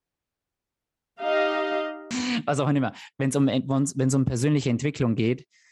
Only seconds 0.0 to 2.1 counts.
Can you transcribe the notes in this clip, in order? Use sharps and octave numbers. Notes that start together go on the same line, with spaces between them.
D#4 G4 D#5 F5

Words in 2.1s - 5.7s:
was auch immer. Wenn es um, wenn es um persönliche Entwicklung geht,